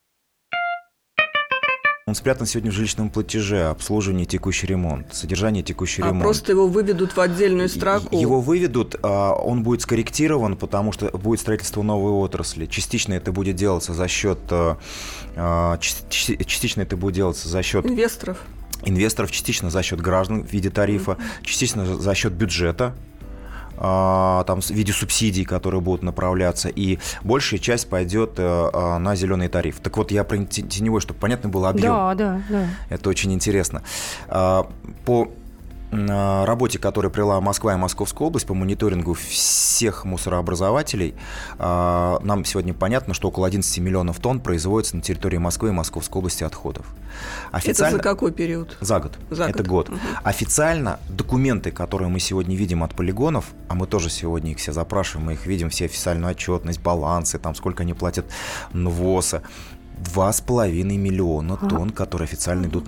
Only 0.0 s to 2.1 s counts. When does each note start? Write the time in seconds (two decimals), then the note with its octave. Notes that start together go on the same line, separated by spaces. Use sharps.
0.53 F5
1.19 D#5
1.35 D5
1.52 C5
1.63 D5
1.68 C5
1.85 D5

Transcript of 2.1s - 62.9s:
он спрятан сегодня в жилищном платеже. Обслуживание, текущий ремонт, содержание, текущий а ремонт. просто его выведут в отдельную строку? Его выведут, а, он будет скорректирован, потому что будет строительство новой отрасли. Частично это будет делаться за счет... Э, а, частично это будет делаться за счет... а, там, в виде субсидий, которые будут направляться, и большая часть пойдет а, на зеленый тариф. Так вот, я про теневой, чтобы понятно было объем. Да, да, да. Это очень интересно. По работе, которую провела Москва и Московская область по мониторингу всех мусорообразователей, а, нам сегодня понятно, что около 11 миллионов тонн производится на территории Москвы и Московской области отходов. Официально... Это за какой период? За год. За Это год. год. Угу. Официально документы, которые мы сегодня видим от полигонов, а мы тоже сегодня их все запрашиваем, мы их видим, все официальную отчетность, балансы, там сколько они платят НВОСа, Два с половиной миллиона тонн, которые официально идут